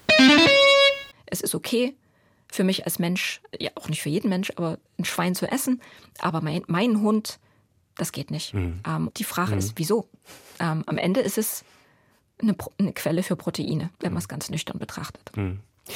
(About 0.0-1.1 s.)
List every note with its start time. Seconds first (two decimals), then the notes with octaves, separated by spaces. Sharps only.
0.10 D#5
0.19 C4
0.29 D4
0.38 E4
0.47 C#5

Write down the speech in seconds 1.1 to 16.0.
es ist okay für mich als Mensch, ja auch nicht für jeden Mensch, aber ein Schwein zu essen, aber mein, mein Hund, das geht nicht. Mhm. Ähm, die Frage mhm. ist, wieso? Ähm, am Ende ist es eine, eine, Quelle für Proteine, wenn man es ganz nüchtern betrachtet. Mhm.